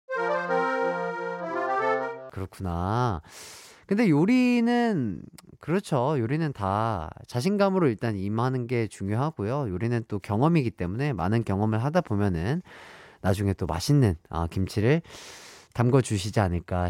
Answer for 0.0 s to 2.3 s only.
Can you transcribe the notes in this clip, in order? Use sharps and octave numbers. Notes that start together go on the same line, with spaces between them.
C5
F3 A#4
D5
C5
C4 A#4
F3
F3
C3 E4
F4
G4
C3 A4
A#4
C3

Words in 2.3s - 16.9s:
그렇구나. 근데 요리는, 그렇죠. 요리는 다 자신감으로 일단 임하는 게 중요하고요. 요리는 또 경험이기 때문에 많은 경험을 하다 보면은 나중에 또 맛있는, 아, 김치를 담궈 주시지 않을까